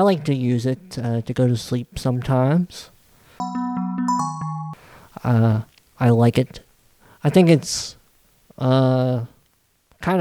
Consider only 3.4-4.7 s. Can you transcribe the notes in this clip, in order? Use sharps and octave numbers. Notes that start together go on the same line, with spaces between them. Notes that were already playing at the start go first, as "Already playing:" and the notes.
Already playing: F#3 B3 F#5 B5
B3
F#3
B3
B5
D#3 G#5 C#6
D#3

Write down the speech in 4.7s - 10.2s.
Uh, I like it. I think it's uh, kind